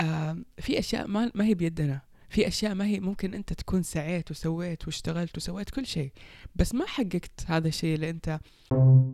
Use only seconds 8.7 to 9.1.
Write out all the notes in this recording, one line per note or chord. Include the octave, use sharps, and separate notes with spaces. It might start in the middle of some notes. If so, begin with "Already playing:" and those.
C3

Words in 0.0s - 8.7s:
في أشياء ما, ما هي بيدنا. في أشياء ما هي ممكن أنت تكون سعيت وسويت واشتغلت وسويت كل شيء. بس ما حققت هذا الشيء اللي أنت